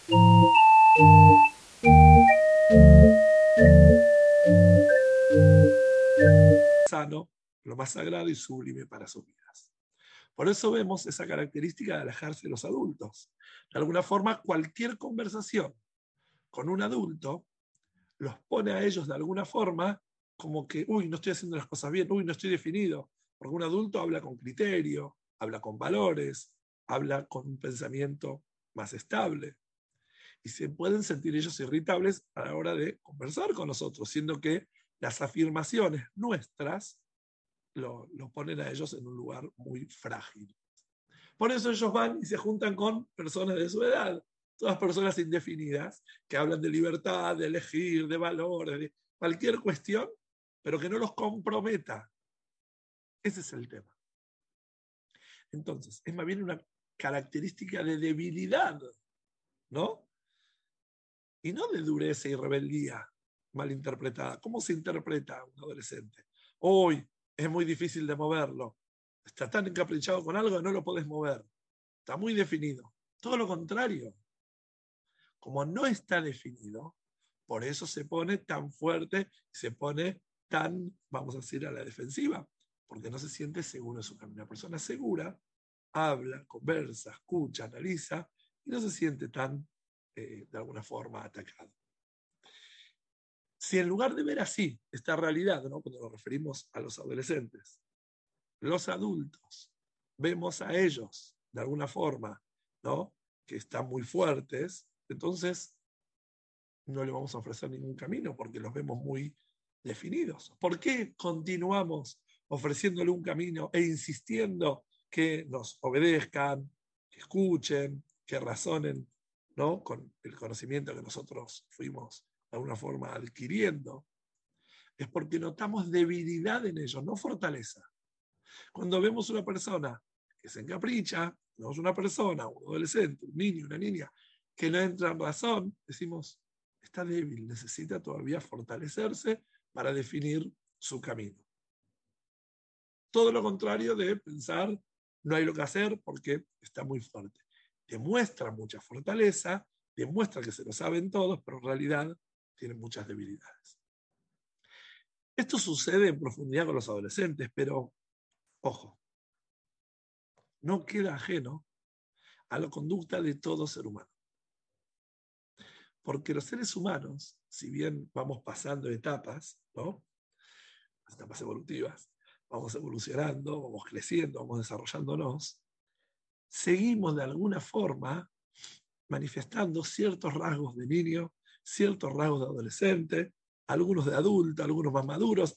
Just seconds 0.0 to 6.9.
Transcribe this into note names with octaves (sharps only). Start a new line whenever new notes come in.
A2 F3 A#5
A5
G2 D#3 A5
D#2 D#3 G5
D#5
D2 D3 F3
D#2 D3 F3 D5
G2 F3
C5
G2 D#3
G2 D#3 D5